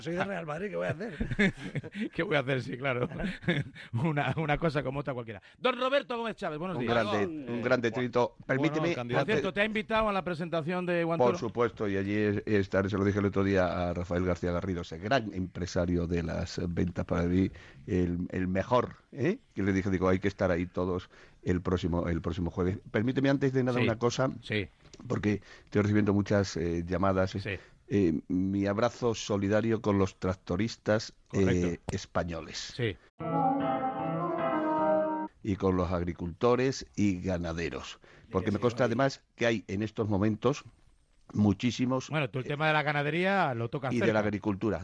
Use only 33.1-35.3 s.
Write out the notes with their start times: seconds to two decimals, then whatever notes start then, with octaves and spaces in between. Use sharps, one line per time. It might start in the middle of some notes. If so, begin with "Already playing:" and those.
33.20 E3 A#3
33.31 C#4
33.40 C4
33.60 A3 C4 E4 G#4
33.79 C4
33.95 D4
33.99 E3 C#4
34.18 F4
34.26 E4
34.38 A3 C4 E4 G#4
34.51 D#4
34.78 G3